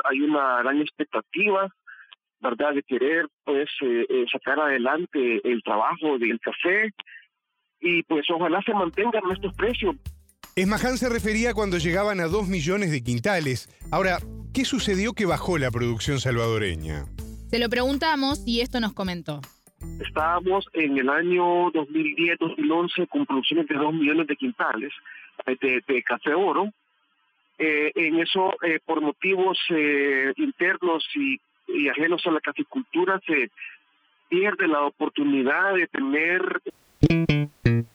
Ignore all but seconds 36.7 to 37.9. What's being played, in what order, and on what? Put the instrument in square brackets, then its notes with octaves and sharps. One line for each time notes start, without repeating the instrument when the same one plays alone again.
[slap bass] D3
E3
D3
A#2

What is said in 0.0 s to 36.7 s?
Hay una gran expectativa, ¿verdad?, de querer, pues, eh, eh, sacar adelante el trabajo del café y, pues, ojalá se mantengan estos precios. Esmaján se refería cuando llegaban a dos millones de quintales. Ahora, ¿qué sucedió que bajó la producción salvadoreña? Se lo preguntamos y esto nos comentó. Estábamos en el año 2010-2011 con producciones de 2 millones de quintales eh, de, café oro. Eh, en eso, eh, por motivos internos y, ajenos a la caficultura, se pierde la oportunidad de tener